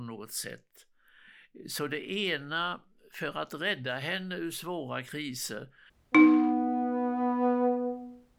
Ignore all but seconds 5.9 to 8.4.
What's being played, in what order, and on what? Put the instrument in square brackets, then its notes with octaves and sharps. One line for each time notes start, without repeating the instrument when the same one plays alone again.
[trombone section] B3 [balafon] D#4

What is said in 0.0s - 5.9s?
något sätt. Så det ena för att rädda henne ur svåra kriser,